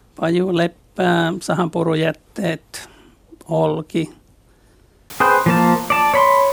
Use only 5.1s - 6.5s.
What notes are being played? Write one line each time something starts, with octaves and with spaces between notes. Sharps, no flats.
G#4 B4 C5 G5
F3 A#3 A5
D5 A5
C#5 B5 C6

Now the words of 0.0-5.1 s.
Paju, leppää, sahanpurujätteet, olki,